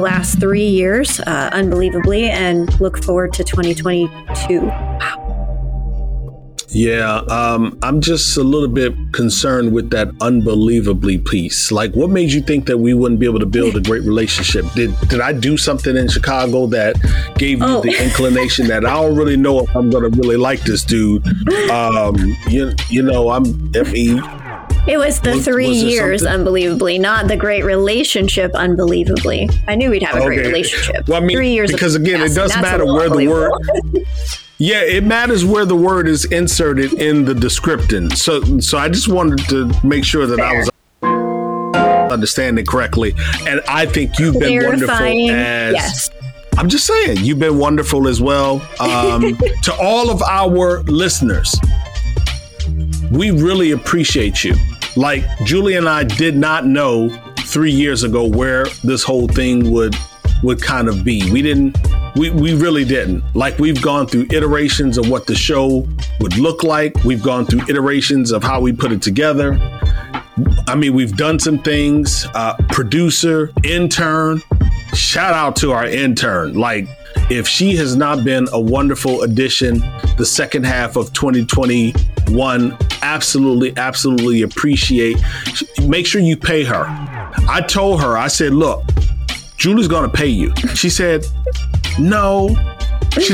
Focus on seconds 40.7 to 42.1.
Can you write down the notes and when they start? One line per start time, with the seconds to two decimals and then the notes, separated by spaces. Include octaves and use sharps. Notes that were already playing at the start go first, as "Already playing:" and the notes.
41.03 F3 A#3 B4 C6 G#6
41.74 F2 F3 G#3 B3 C4 D#5 F5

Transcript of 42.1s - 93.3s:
understanding correctly. And I think you've been wonderful as. yes. I'm just saying, you've been wonderful as well. Um, to all of our listeners, we really appreciate you. Like Julie and I did not know three years ago where this whole thing would would kind of be. We didn't. We, we really didn't. Like we've gone through iterations of what the show would look like. We've gone through iterations of how we put it together. I mean, we've done some things. Uh, producer, intern. Shout out to our intern. Like, if she has not been a wonderful addition the second half of 2021, absolutely, absolutely appreciate. Make sure you pay her. I told her, I said, look, Julie's going to pay you. She said, no, she